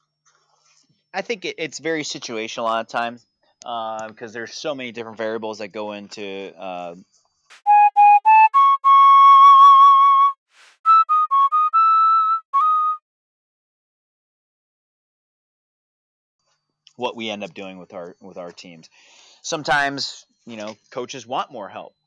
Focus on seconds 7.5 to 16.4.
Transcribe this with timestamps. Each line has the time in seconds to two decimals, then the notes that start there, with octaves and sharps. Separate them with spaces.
7.67 G#5
7.96 G#5
8.25 A5
8.54 C#6
8.84 C#6
10.86 E6
11.09 D#6
11.31 C#6
11.52 D#6
11.73 E6
12.54 C#6
12.61 D#6